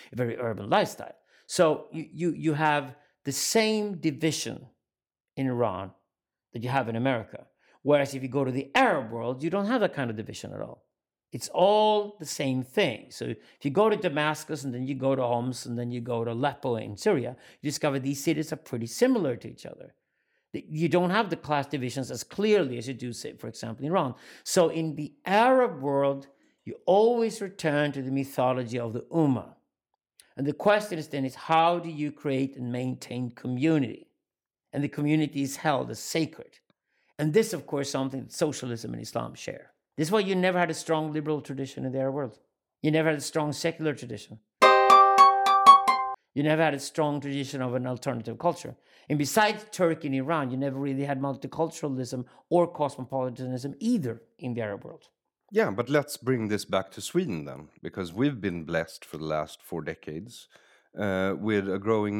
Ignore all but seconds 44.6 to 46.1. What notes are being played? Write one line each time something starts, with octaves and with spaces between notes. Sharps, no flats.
G4 C5 D#5 D#6
D6
C#6
D6
C#6
C6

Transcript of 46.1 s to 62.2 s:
You never had a strong tradition of an alternative culture. And besides Turkey and Iran, you never really had multiculturalism or cosmopolitanism either in the Arab world. Yeah, but let's bring this back to Sweden then, because we've been blessed for the last four decades uh, with a growing